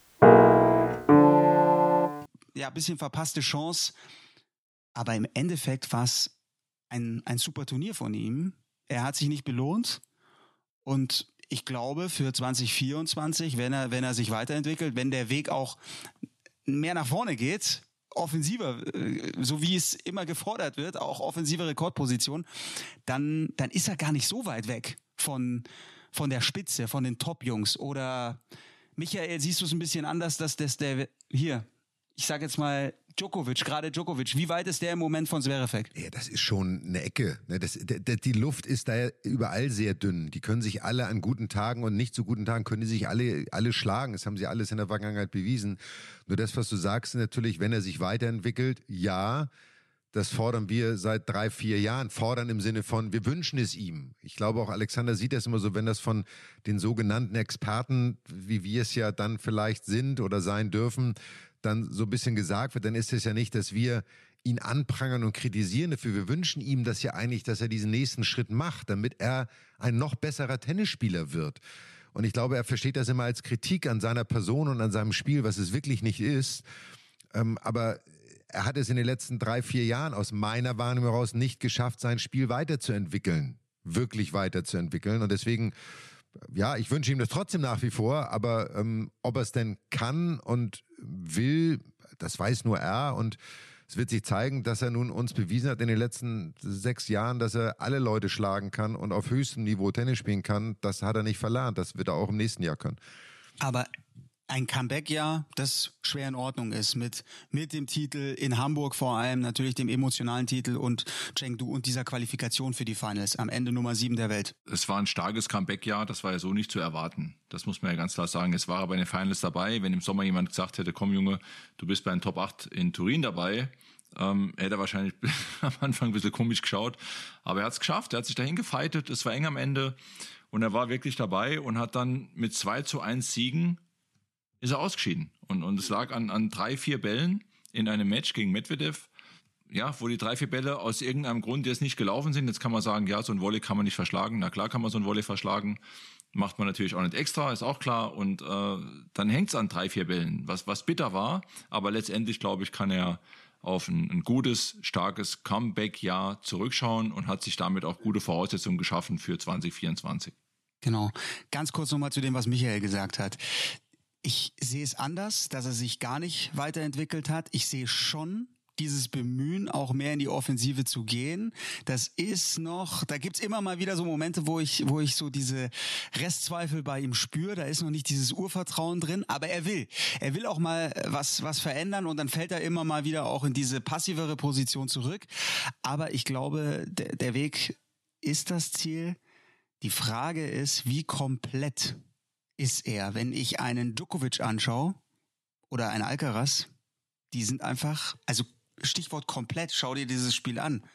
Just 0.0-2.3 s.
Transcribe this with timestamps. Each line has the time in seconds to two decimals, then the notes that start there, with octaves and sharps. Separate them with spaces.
0.22 B1 A#3 E4 G#4
1.09 D3 F3 D4